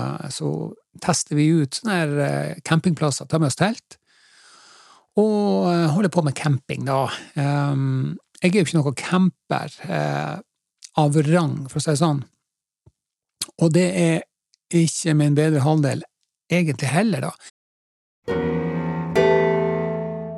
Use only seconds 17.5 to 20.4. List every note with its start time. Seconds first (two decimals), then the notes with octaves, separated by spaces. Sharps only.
18.28 E2 F3 C#4 F#4 A#4
19.15 E2 A3 G4 B4